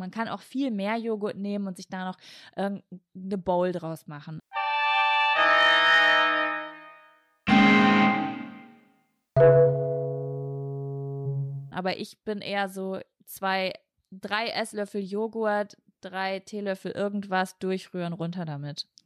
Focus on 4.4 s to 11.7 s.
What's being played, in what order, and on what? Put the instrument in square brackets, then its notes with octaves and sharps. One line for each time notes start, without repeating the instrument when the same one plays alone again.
[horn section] D5 G5 A5
E3 D#4 D#5
[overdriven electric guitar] D#3 C4 [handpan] G#3 A#3 C#4 [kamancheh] G5
[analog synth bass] C#3 [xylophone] B4 E5